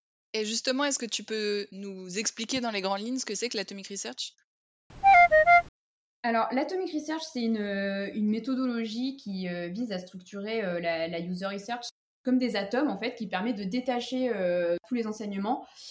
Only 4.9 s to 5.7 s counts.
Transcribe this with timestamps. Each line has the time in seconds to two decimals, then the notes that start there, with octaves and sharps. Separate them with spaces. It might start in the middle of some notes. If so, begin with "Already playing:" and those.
5.04 G5
5.14 F5
5.31 D#5
5.46 F5